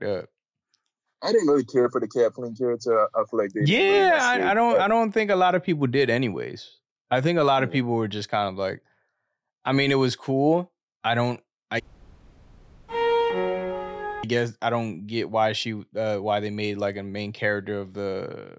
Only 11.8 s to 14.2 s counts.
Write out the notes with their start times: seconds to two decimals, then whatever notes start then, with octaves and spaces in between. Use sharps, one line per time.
12.91 A#4
13.33 F#3
13.72 G#4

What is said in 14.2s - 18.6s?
guess I don't get why she, uh, why they made like a main character of the